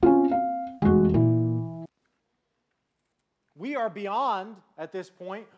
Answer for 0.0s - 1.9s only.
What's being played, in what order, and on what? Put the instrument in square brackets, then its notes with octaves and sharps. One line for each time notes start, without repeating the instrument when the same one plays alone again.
[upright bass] C4 [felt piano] C#4 F4
[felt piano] F5
[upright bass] F1 E2 [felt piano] G#3 F#4
[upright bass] A#2 [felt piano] E3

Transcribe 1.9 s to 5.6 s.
We are beyond, at this point,